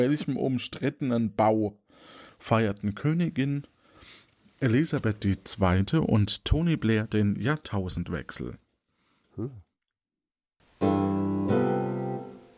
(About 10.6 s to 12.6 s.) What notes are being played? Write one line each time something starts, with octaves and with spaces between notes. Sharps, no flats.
G2 E3 G3 D4 A4
C3 G3 B3 F4 A4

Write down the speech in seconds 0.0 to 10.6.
welchem umstrittenen Bau feierten Königin Elisabeth II. und Tony Blair den Jahrtausendwechsel? Huh.